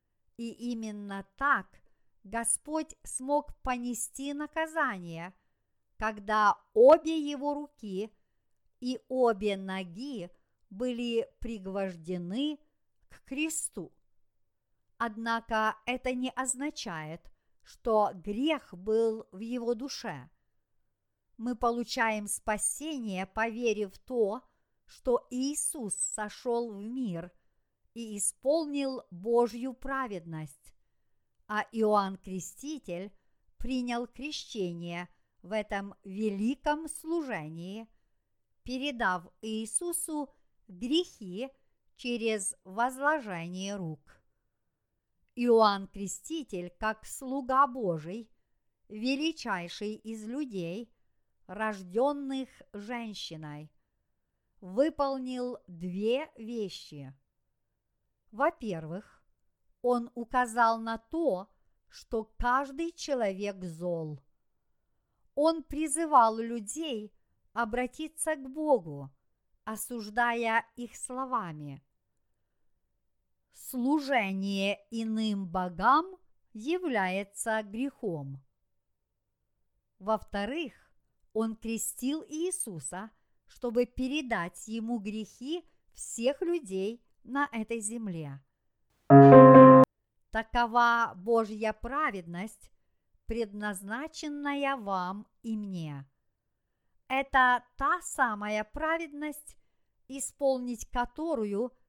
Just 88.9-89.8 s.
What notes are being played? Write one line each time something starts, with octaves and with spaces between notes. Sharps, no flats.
C#3
C4
C4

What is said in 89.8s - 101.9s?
Такова Божья праведность, предназначенная вам и мне. Это та самая праведность, исполнить которую